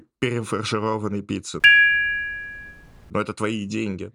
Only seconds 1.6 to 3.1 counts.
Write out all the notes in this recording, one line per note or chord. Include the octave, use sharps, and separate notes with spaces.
G#6 D7 F7